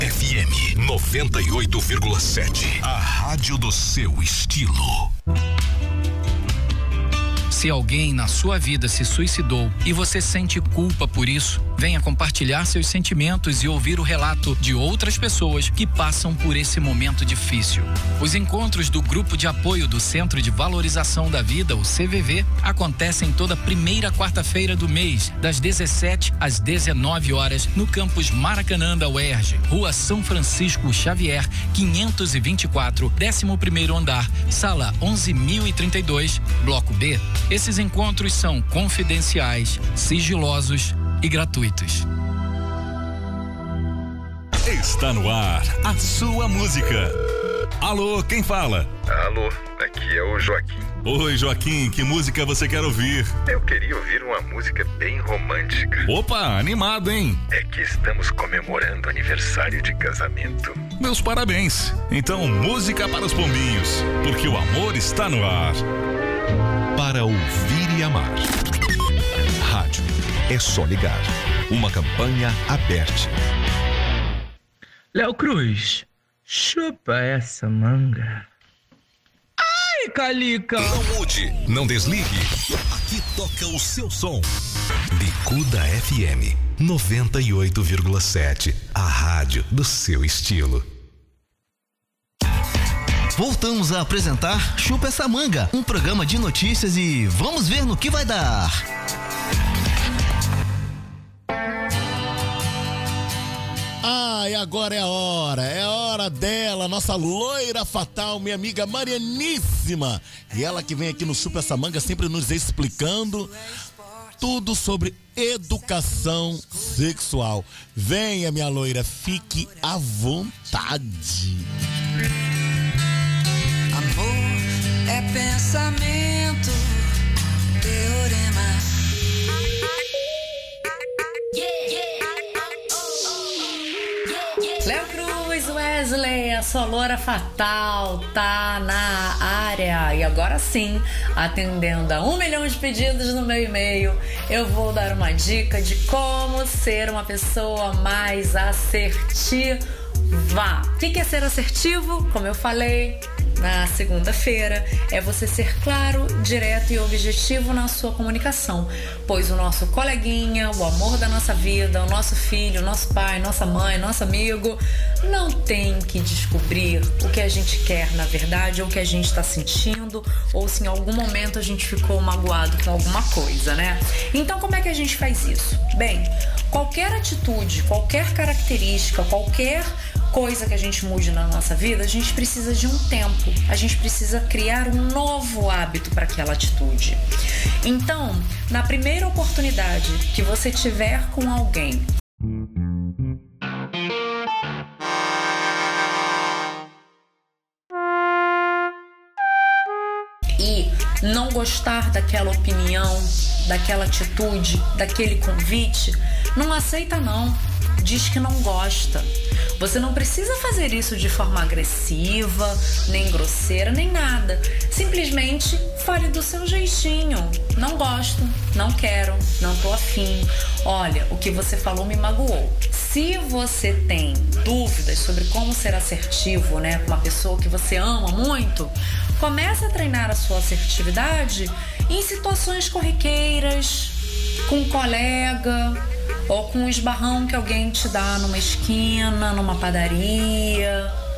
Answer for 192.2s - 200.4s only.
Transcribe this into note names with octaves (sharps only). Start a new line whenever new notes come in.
D1 A2
F2
D#1 C3
C2
F3
A#3
A4
D2
D#3 F3 G3
F4
G5
G#4